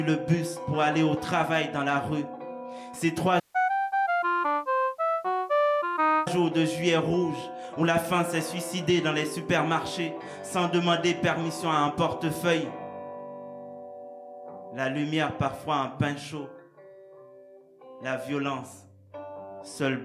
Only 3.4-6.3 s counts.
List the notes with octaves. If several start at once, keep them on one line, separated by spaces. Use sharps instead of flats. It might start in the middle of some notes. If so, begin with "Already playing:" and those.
F#5
G5
G5
F5
F4
D4
C5
E5
F#4
D5
F4
D#4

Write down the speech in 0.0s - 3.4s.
le bus pour aller au travail dans la rue. Ces trois